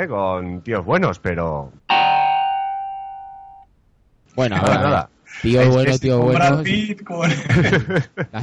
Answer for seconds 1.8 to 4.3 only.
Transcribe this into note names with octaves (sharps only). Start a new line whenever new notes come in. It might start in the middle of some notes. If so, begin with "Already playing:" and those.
F#5 G5 A#5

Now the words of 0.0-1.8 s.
¿eh? Con tíos buenos, pero...